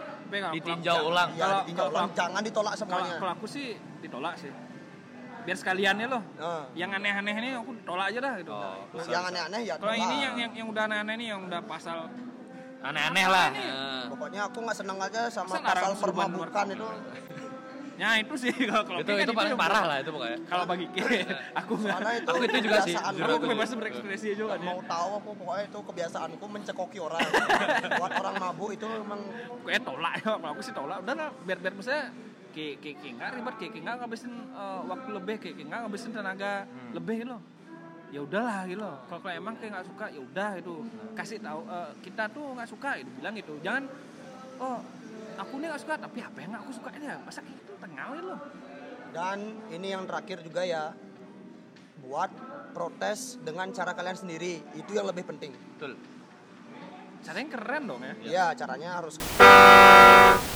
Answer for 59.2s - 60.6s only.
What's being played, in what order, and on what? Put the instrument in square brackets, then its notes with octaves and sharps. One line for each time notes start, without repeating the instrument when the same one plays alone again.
[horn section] F#2 G3 B3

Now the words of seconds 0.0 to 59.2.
Tapi kalau- Ditinjau kalau- ulang. ya Kalau- ditinjau kalau- ulang. Jangan ditolak kalau semuanya. kalau aku sih ditolak sih. Biar sekaliannya loh. Nah. yang aneh-aneh ini aku tolak aja dah gitu. Oh, bisa, yang aneh-aneh ya kalau ini yang yang yang udah aneh-aneh nih yang udah pasal Aneh-aneh lah. Nah. Pokoknya aku nggak senang aja sama Masa pasal permabukan itu. ya itu sih kalau kalau itu Ki kan itu paling parah lah itu pokoknya. kalau bagi Ki, aku nggak Soalnya itu Aku itu juga sih, aku aku juga. berekspresi aja kan Nggak mau tahu aku pokoknya itu kebiasaanku mencekoki orang. Buat orang mabuk itu memang kayak tolak ya kalau aku sih tolak udah lah biar biar misalnya kayak kayak nggak ribet kayak nggak ngabisin eh, waktu lebih kayak kayak nggak ngabisin tenaga Hmm. lebih gitu loh ya udahlah gitu. Loh kalau kalau emang kayak nggak suka ya udah itu. Kasih tahu eh, kita tuh nggak suka itu bilang gitu. Jangan oh aku nih nggak suka tapi apa yang nggak aku suka ya? Masa kayak gitu tengah gitu. Loh dan ini yang terakhir juga ya. Buat protes dengan cara kalian sendiri itu yang lebih penting. Betul. caranya keren dong ya. Ya caranya harus